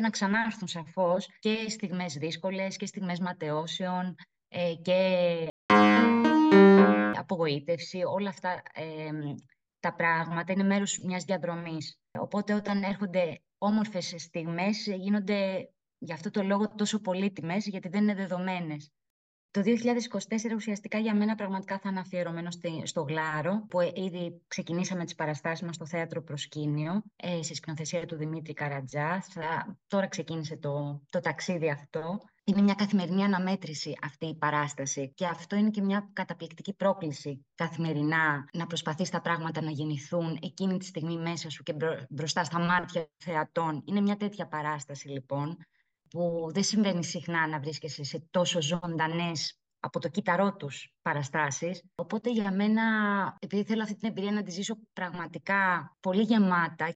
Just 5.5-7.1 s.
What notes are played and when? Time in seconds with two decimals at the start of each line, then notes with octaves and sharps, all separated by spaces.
5.70 G#2
5.96 A#3
6.24 D#4
6.52 G3
6.77 G#2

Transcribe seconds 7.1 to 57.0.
απογοήτευση. Όλα αυτά ε, τα πράγματα είναι μέρος μιας διαδρομής. Οπότε όταν έρχονται όμορφες στιγμές γίνονται γι' αυτό το λόγο τόσο πολύτιμες γιατί δεν είναι δεδομένες. Το 2024 ουσιαστικά για μένα πραγματικά θα είναι αφιερωμένο στη- στο Γλάρο, που ε, ήδη ξεκινήσαμε τις παραστάσεις μας στο Θέατρο Προσκήνιο, ε, σε σκηνοθεσία του Δημήτρη Καραντζά. Θα, τώρα ξεκίνησε το, το ταξίδι αυτό. Είναι μια καθημερινή αναμέτρηση αυτή η παράσταση και αυτό είναι και μια καταπληκτική πρόκληση καθημερινά να προσπαθείς τα πράγματα να γεννηθούν εκείνη τη στιγμή μέσα σου και μπρο- μπροστά στα μάτια θεατών. Είναι μια τέτοια παράσταση λοιπόν που δεν συμβαίνει συχνά να βρίσκεσαι σε τόσο ζωντανές από το κύτταρό τους παραστάσεις. Οπότε για μένα, επειδή θέλω αυτή την εμπειρία να τη ζήσω πραγματικά πολύ γεμάτα,